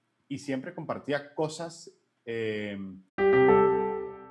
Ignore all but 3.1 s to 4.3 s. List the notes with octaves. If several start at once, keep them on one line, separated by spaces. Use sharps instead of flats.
G3 G4
C3 G4
G3 A4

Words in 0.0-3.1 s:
Y siempre compartía cosas, eh,